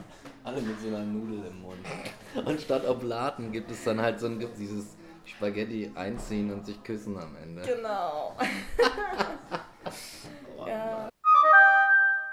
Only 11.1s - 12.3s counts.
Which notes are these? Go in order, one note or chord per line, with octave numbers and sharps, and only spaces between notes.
D#6
D6
D#5
G5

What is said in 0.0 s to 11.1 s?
Alle mit so einer Nudel im Mund. Und statt Oblaten gibt es dann halt so ein, dieses Spaghetti einziehen und sich küssen am Ende. Genau. oh ja.